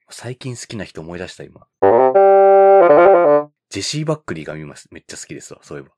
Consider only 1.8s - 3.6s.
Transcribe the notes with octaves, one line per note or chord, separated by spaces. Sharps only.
G2
A#2
C3
G3
F3
D3
F3
G3
F3
D3